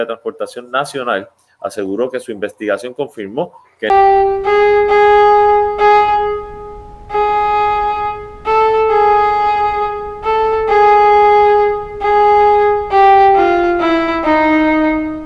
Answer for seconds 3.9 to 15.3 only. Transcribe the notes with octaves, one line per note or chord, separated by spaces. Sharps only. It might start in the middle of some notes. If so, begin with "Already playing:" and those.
Already playing: G4
G#4
G#4
G#4
G#4
A4
G#4
A4
G#4
G#4
G4
F4
E4
D#4